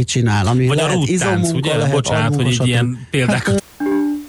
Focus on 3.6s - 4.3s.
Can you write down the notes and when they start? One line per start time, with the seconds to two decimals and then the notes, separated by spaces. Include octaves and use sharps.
3.80 D4
3.86 G4
3.91 D4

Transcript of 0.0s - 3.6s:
csinál. Ami vagy lehet, a rúttánc, ugye? Lehet, Bocsánat, hogy így ilyen példákat